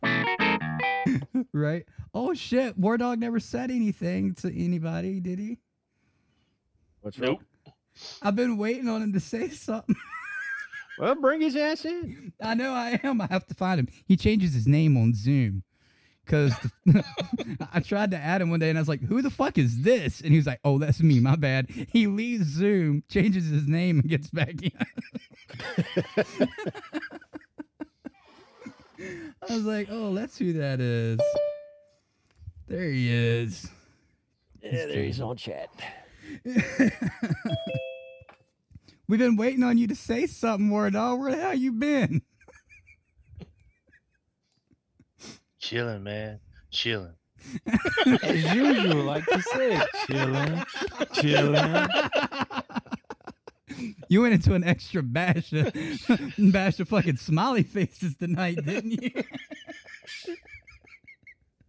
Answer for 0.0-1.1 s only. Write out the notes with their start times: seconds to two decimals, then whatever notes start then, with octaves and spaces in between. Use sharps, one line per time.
0.03 B2 E3 A3 C#4
0.24 F#4 A#4
0.39 F2 G#3 C4 D#4 A4 A#4
0.61 D#2
0.80 B4 G5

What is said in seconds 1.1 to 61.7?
right? Oh shit! WarDawg never said anything to anybody, did he? What's wrong? I've been waiting on him to say something. Well, bring his ass in. I know I am. I have to find him. He changes his name on Zoom. Cause I tried to add him one day and I was like, "Who the fuck is this?" And he was like, "Oh, that's me. My bad." He leaves Zoom, changes his name, and gets back in. I was like, "Oh, that's who that is." There he is. Yeah, there he's on chat. We've been waiting on you to say something, WarDawg. Oh, where the hell you been? Chilling, man. Chilling. As usual, like you said, chilling, chilling. You went into an extra bash of, bash of fucking smiley faces tonight, didn't you?